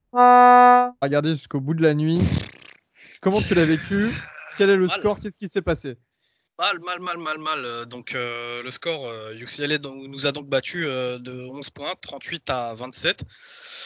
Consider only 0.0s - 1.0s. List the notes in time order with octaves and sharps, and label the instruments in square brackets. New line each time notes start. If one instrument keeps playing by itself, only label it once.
[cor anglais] B3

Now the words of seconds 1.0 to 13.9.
regardé jusqu'au bout de la nuit. Comment tu l'as vécu? Quel est le score? Qu'est-ce qui s'est passé? Mal, mal, mal, mal, mal. Euh, donc le score, UCLA nous a donc battu de 11 points, 38 à 27.